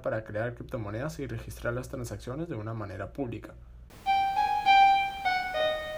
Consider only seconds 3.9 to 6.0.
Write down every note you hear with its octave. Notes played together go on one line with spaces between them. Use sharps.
G5
G#5
G5
F#5
D#5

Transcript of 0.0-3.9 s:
para crear criptomonedas y registrar las transacciones de una manera pública,